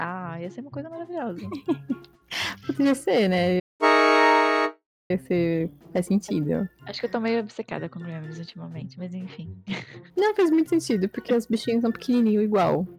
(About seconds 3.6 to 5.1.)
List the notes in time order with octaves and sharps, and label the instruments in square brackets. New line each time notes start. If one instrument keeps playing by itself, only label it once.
[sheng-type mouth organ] D#4 G#4 A#4 E5 A#5 C#6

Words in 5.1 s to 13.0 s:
Ia ser... Faz sentido. Acho que eu tô meio obcecada com Gremlins ultimamente, mas enfim. Não, faz muito sentido, porque os bichinhos são pequenininhos igual.